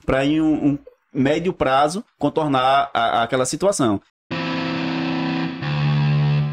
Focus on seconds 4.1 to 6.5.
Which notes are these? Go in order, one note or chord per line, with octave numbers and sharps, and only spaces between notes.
E3 C4
D2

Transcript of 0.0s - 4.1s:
para em um, um médio prazo contornar a- aquela situação.